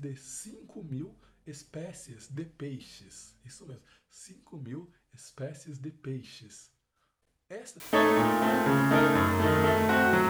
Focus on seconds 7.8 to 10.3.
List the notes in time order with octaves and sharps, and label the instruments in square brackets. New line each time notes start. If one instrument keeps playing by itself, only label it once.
[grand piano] A3 D#4 A4 C#5
A#2
A3 C4
C#3
A3 D#4 A#4
F#2
D#3 A3
A3
C4 F#4
F#3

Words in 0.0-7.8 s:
de 5 mil espécies de peixes. Isso mesmo, 5 mil espécies de peixes. Essa